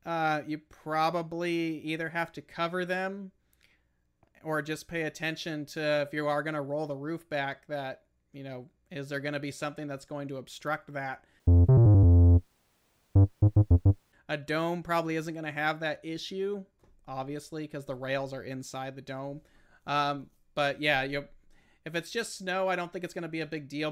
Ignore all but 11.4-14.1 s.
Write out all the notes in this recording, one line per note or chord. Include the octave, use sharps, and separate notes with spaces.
F2
C3
A#2
G#2
G2
F2
G2
G#2
G#2
F2
G2